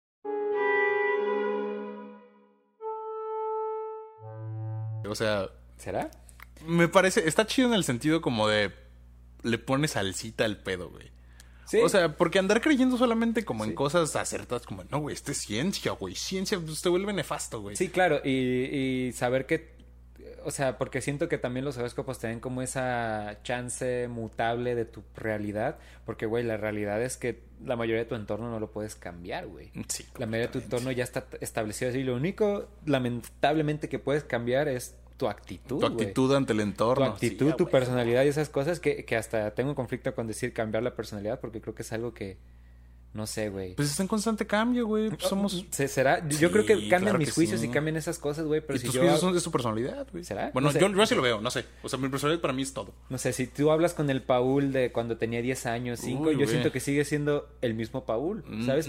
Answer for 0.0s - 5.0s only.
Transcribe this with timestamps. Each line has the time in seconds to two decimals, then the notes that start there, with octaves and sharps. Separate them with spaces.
0.25 D3 G#4
0.54 C#4 G4 B4
1.17 G#3
2.80 A4
4.19 A2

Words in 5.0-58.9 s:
O sea, ¿Será? me parece, está chido en el sentido como de le pones salsita al pedo, güey. Sí. O sea, porque andar creyendo solamente como Sí. en cosas acertadas, como, no, güey, esto es ciencia, güey. Ciencia pues, te vuelve nefasto, güey. Sí, claro, y, y saber que, o sea, porque siento que también los horóscopos te dan como esa chance mutable de tu realidad, porque, güey, la realidad es que la mayoría de tu entorno no lo puedes cambiar, güey. Sí, La mayoría de tu entorno ya está establecido así, lo único, lamentablemente, que puedes cambiar es tu actitud, Tu actitud ante el Tu entorno. actitud, Sí, tu personalidad y esas cosas que, que hasta tengo conflicto con decir cambiar la personalidad porque creo que es algo que, no sé, güey. Pues está en constante cambio, güey. Pues somos. Se- será, yo Sí, creo que cambian claro mis que juicios sí. y cambian esas cosas, güey, pero y si tus yo juicios son de tu personalidad, güey. ¿Será? Bueno, No sé. yo, yo así lo veo, no sé. O sea, mi personalidad para mí es todo. no sé, si tú hablas con el Paul de cuando tenía 10 años, 5, Uy, yo güey. siento que sigue siendo el mismo Paul, ¿sabes?